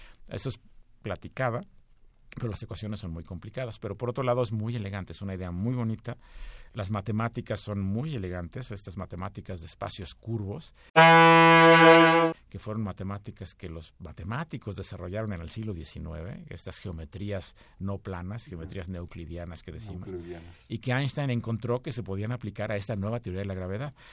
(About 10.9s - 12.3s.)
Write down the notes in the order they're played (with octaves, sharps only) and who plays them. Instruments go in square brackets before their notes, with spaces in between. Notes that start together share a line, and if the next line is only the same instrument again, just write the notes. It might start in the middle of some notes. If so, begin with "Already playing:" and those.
[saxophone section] E3